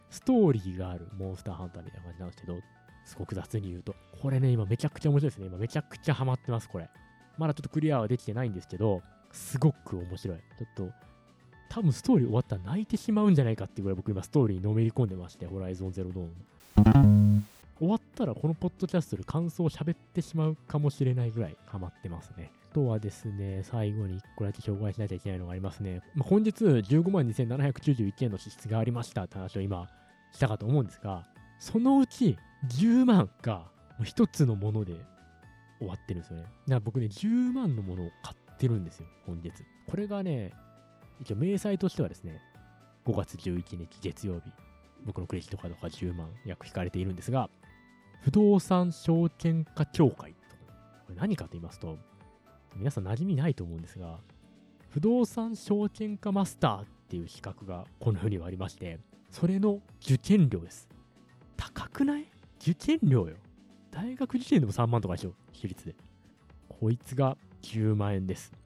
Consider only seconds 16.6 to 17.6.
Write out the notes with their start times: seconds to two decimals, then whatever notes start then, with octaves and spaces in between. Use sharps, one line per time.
16.77 G#2
16.86 A2
16.95 C#3
17.03 G#2